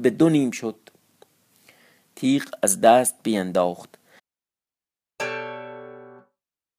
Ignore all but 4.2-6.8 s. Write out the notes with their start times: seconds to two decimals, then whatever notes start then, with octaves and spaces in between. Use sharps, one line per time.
5.20 B2 G3 A4 C#5 D5 A5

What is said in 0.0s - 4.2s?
به دو نیم شد. تیغ از دست بینداخت.